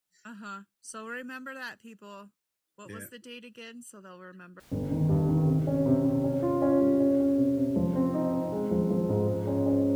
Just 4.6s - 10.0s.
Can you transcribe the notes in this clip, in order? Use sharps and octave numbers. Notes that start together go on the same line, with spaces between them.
G1
D#3
G2
D#3
C3
C#4
C3
C3
C#4
F4
C#4
G3
C#4
C#4
C3
C3
F3
C4
D#4
C4
G#3
F3
F3
G#2
G#3
C#4
C#4